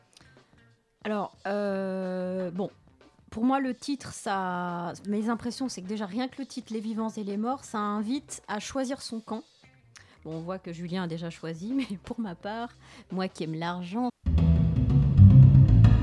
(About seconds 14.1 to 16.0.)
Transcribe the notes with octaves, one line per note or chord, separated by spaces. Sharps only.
D#2
E3
A#1
A#1
C#2
D#2
G2
C3
G2
D#4
A1
A#1